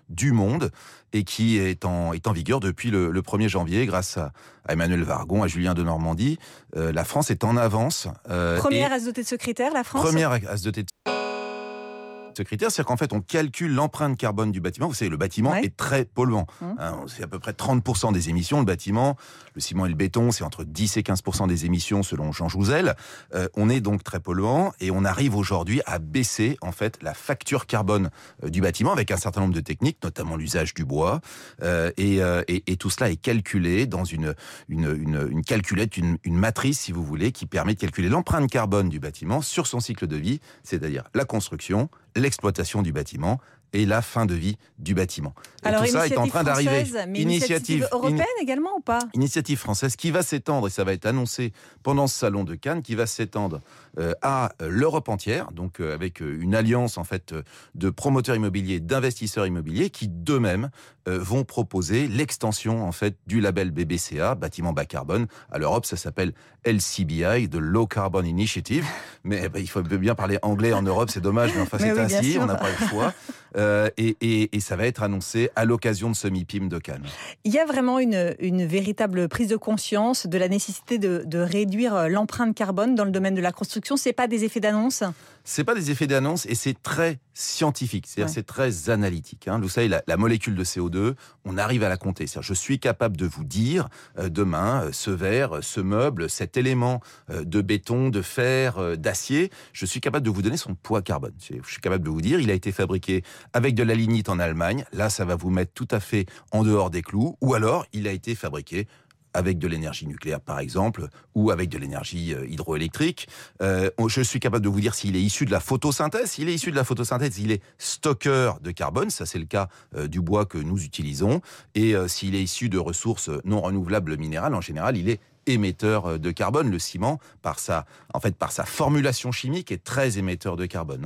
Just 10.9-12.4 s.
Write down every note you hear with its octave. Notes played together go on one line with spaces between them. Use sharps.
G#3 B3 C#5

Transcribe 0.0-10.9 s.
du monde et qui est en, est en vigueur depuis le, le 1er janvier grâce à, Emmanuel Vargon, à Julien de Normandie. Euh, la France est en avance. Euh, première à se doter de ce critère, la France Première à se doter de